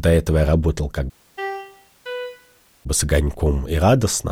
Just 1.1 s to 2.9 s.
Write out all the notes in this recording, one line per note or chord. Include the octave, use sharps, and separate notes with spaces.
G4
B4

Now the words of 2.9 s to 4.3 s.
бы с огоньком и радостно,